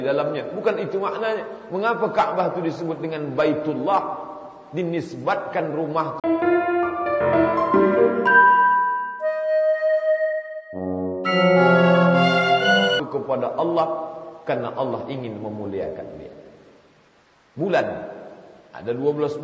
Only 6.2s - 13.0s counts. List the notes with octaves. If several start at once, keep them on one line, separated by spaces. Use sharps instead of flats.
E4
F4
D6
D5
F1
E4
C6
G3
A#3
B5 G6
D#5
F#2
F3 F#3 E6 F6 B6 C#7
C3 C#5 G#5 F6
C3 F5
G3 B4 F#6 F#7